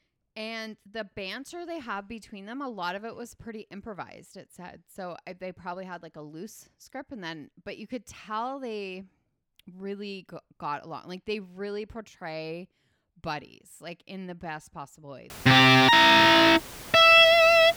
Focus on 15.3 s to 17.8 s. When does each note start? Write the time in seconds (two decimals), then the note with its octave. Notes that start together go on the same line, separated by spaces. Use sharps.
15.46 C3 G4
15.89 E4 A#5
16.94 E5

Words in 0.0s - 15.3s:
And the banter they have between them, a lot of it was pretty improvised, it said. So I, they probably had like a loose script, and then, but you could tell they really go- got along. Like they really portray buddies, like in the best possible way.